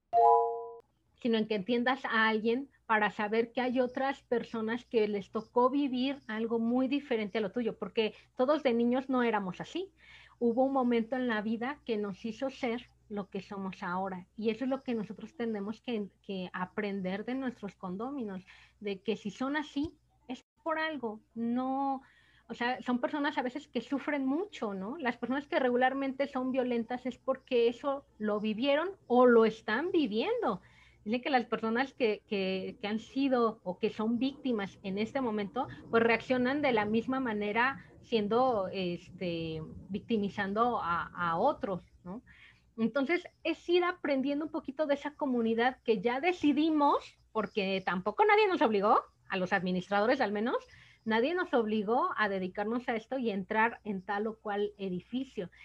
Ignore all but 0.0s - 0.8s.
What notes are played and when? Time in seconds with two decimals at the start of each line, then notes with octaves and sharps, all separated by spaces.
0.13 F5
0.17 A#4
0.21 G#5
0.25 B5